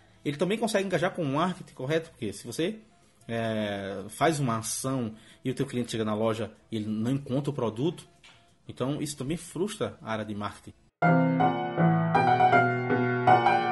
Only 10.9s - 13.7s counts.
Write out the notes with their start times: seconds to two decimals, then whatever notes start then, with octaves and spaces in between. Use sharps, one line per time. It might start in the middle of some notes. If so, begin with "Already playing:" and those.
11.02 C3 E3 F5
11.40 A#2 F#5
11.78 A2 E3
12.15 B2 G5
12.27 F#5
12.40 F#5
12.52 B2 F5
12.90 B2
13.27 A#2 F#5
13.46 G5